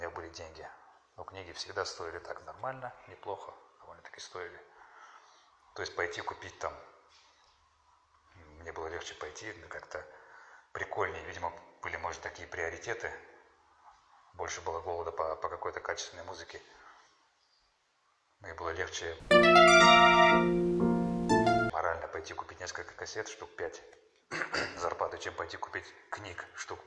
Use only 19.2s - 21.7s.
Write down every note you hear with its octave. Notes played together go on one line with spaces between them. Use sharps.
F3 A#3 F4 D5
E5
F5
D6
F3 A#3 F4 A#5
F3 A#3 F4
F3 A#3 F4
A#2 A3 E4 A5
F5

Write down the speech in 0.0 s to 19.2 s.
у меня были деньги. Но книги всегда стоили так нормально, неплохо, довольно-таки стоили. То есть пойти купить там мне было легче пойти, как-то прикольнее. Видимо, были, может, такие приоритеты. Больше было голода по, по какой-то качественной музыке. Мне было легче